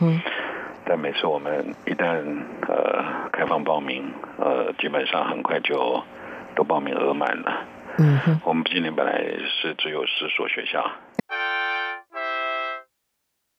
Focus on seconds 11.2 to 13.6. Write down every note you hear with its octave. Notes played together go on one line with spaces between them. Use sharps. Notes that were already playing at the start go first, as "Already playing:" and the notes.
F4 A4 D5 G5
E4 G4 C5 E5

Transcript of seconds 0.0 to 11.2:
嗯哼，但每次我们一旦呃开放报名，呃，基本上很快就都报名额满了。嗯哼，我们今年本来是只有十所学校，